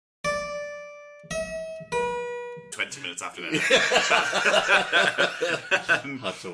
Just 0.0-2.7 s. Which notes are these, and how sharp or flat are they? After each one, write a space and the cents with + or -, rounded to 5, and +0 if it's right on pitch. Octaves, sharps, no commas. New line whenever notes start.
D5 -5
E5 -45
B4 -35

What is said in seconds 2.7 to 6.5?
twenty minutes after that. Hutter